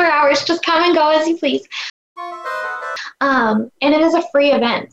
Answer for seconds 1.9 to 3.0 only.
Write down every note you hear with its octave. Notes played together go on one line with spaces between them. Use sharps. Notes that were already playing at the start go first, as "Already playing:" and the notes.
F4 C#6
E5
B4 C5 D#5 C6
A4 B4 F#5
B4 C5 D5 E5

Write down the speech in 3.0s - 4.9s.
Um, and it is a free event.